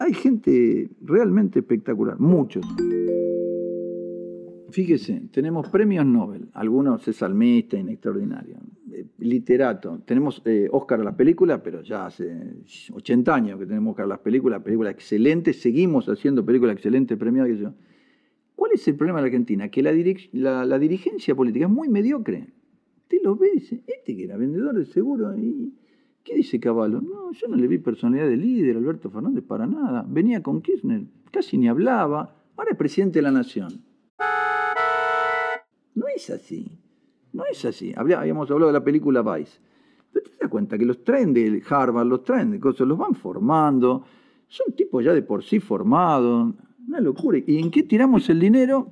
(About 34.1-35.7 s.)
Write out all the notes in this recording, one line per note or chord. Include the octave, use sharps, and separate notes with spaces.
G#4 A4 F#5
A4 A#4 E5 F#5 B5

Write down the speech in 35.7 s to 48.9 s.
No es así. No es así. Habíamos hablado de la película Vice. Pero te das cuenta que los traen de Harvard, los traen de cosas, los van formando. Son tipos ya de por sí formados. Una locura. ¿Y en qué tiramos el dinero?